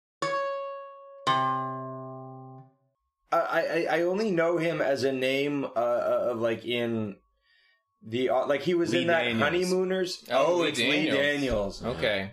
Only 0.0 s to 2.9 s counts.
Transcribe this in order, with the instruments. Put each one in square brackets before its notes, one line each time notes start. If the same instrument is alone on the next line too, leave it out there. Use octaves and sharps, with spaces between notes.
[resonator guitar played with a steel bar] C#5
C3